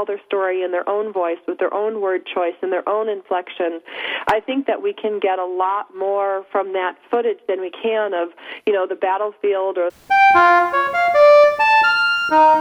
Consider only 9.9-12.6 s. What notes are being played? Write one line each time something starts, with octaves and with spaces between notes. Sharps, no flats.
G5
F4
C#5
F5
D5
A5
F6
D#4